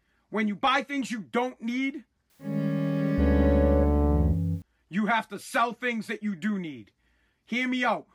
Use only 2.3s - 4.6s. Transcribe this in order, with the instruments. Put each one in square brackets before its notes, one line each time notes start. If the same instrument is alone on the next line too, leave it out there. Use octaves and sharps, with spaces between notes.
[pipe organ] D#3 [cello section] G3 G#3 C#4
[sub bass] D2 [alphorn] D3 [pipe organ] B4 C#5
[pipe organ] F#2 E3